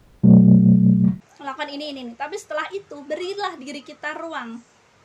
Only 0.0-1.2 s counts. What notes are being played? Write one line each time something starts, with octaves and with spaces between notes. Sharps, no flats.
B2 F#3 A3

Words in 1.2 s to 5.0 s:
melakukan ini ini, ini. Tapi setelah itu berilah diri kita ruang